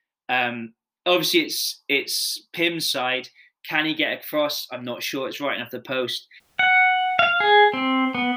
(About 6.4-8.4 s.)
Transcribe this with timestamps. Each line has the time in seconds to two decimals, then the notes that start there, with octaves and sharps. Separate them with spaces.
6.59 F#5
7.19 F5
7.40 G#4
7.73 C4
8.15 B3